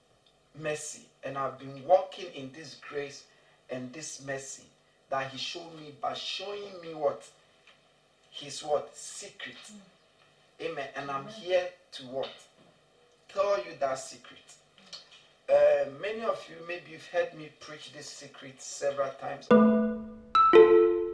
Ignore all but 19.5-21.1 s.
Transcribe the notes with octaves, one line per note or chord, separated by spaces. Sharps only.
A3 B4
E6
F4 A4